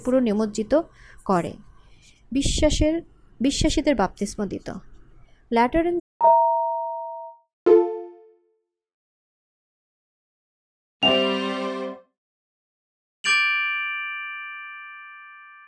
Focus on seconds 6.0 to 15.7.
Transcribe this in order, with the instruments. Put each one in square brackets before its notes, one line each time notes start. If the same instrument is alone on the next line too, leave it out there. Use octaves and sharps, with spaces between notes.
[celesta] E5 A#5
[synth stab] F4 A4
[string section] G3 C5 [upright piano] C4 E5 F#5 [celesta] F7
[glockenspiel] D6 G6 A6 D7 F7 F#7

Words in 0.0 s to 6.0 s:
পুরো নিমজ্জিত করে। বিশ্বাসের, বিশ্বাসীদের বাপ্তিস্ম দিত। ল্যাটারেন